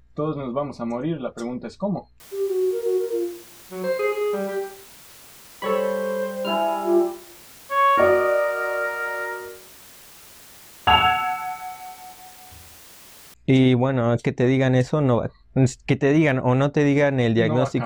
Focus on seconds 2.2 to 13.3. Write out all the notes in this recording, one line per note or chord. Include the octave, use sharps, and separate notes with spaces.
G4
F#4
A#4
F#4
A#4
F4
F#3
C5
G#4
G#4
G3
G4
G3 A4 C5 C#5 B5
G3 E4 G#5 F6
F4 G4
C#5
F#4 A#4 D5 D#5
F#5 A5 E6 G#6 F7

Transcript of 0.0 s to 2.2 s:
todos nos vamos a morir, la pregunta es cómo.